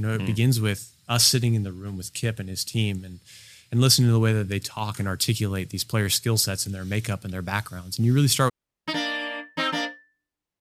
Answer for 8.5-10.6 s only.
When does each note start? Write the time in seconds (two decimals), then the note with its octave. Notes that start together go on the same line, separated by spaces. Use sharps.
8.88 D#4
8.94 A#3 D4
9.57 C4 D#4
9.72 A#3 D4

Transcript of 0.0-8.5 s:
know, it hmm. begins with us sitting in the room with Kip and his team and and listening to the way that they talk and articulate these players' skill sets and their makeup and their backgrounds. And you really start